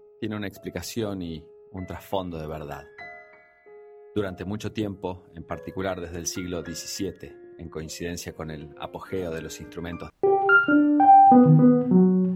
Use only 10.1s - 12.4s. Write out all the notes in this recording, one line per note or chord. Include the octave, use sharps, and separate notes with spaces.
G4
F6
D4
G5
B3
D#3
B3
F#3